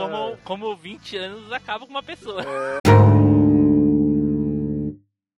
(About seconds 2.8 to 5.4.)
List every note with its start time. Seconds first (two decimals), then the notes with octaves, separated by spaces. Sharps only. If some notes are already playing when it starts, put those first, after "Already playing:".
2.85 D2 G#2 A#4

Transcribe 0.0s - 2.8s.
como, como 20 anos acaba com uma pessoa.